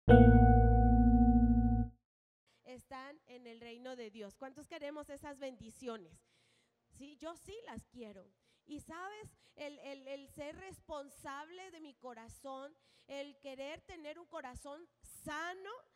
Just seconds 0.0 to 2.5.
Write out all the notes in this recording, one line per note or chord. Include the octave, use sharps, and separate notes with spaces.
A1 A2 A#3 B3 F#5